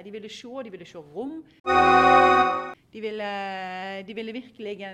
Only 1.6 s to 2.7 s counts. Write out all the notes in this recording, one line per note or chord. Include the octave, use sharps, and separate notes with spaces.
E2 C4 F#4 D#6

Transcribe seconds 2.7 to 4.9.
De ville, de ville virkelig